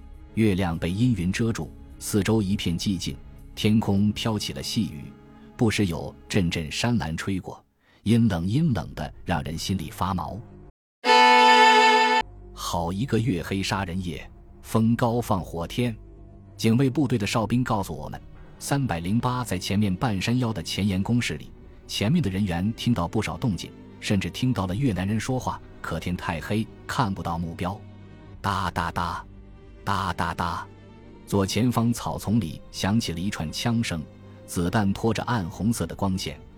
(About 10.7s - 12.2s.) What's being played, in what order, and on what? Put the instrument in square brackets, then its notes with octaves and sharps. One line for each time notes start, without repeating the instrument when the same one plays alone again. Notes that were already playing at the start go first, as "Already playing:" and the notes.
[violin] B3 A4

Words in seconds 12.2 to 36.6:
好一个月黑杀人夜，风高放火天。警卫部队的哨兵告诉我们，三百零八在前面半山腰的前沿工事里，前面的人员听到不少动静，甚至听到了越南人说话。可天太黑，看不到目标。哒哒哒，哒哒哒，左前方草丛里响起了一串枪声，子弹拖着暗红色的光线。